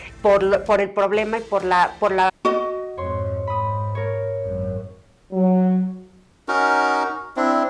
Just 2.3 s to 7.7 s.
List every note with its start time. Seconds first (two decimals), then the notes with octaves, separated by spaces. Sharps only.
2.45 F#4 D#5
2.97 F2 G#2 C#5 C6
3.47 G#2 B5 D#6
3.95 A#4 C#5
4.43 G#1 F#2
5.32 F#3
6.48 C#4 D#4 F#4 A#4
7.37 C4 D4 E4